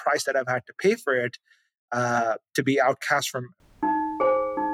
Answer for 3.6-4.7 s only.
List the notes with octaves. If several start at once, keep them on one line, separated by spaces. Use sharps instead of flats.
D#4
G#4 C5 G#5
D#4